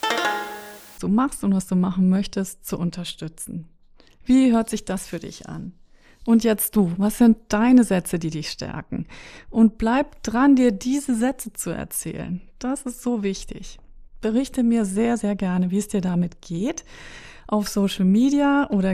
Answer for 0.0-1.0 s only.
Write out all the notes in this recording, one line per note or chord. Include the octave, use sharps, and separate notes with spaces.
A4
A#3
F4
G#3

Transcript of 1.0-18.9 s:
du machst und was du machen möchtest, zu unterstützen. Wie hört sich das für dich an? Und jetzt du, was sind deine Sätze, die dich stärken? Und bleib dran, dir diese Sätze zu erzählen. Das ist so wichtig. Berichte mir sehr, sehr gerne, wie es dir damit geht. Auf Social Media oder